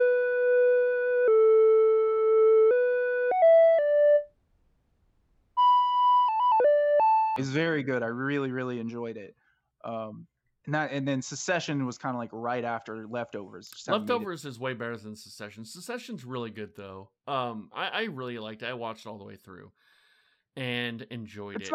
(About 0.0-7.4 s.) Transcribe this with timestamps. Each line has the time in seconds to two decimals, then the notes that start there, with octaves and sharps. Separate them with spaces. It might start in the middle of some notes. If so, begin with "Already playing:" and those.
Already playing: B4
1.28 A4
2.71 B4
3.31 F#5
3.42 E5
3.79 D5
5.57 B5
6.28 A5
6.40 B5
6.52 A5
6.60 B4
6.64 D5
7.00 A5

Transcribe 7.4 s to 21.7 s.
Is very good. I really really enjoyed it. Um, and that and then Secession was kind of like right after Leftovers. Just haven't made it- Leftovers is way better than Secession. Secession's really good though. Um, I, I really liked it. I watched it all the way through, and enjoyed It's it.